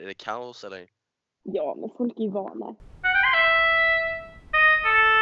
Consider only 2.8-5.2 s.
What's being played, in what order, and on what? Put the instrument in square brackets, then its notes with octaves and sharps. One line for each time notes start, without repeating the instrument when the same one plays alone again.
[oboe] F#5
G5
C6
E5
D#5
A4